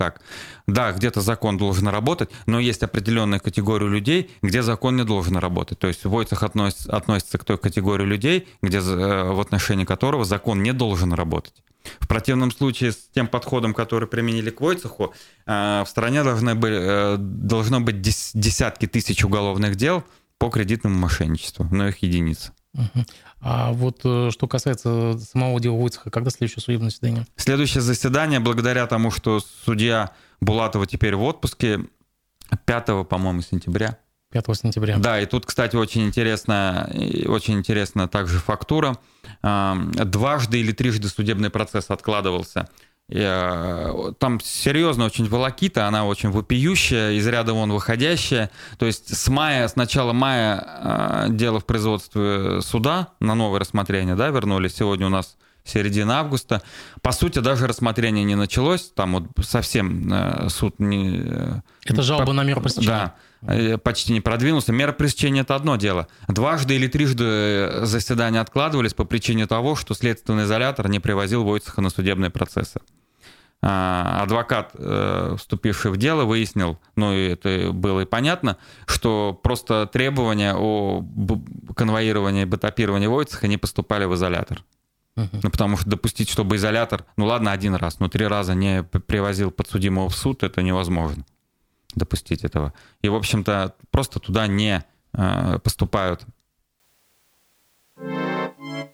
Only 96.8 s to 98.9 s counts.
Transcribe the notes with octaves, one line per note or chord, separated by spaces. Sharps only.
D#3 F#3 C4 A4 C5
D3 C#4 E4 C6